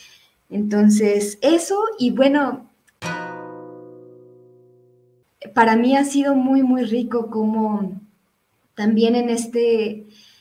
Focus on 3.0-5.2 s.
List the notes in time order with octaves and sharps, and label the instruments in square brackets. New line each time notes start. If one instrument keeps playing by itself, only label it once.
[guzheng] B2 F3 D#4 B4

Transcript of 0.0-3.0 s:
Entonces, eso y bueno,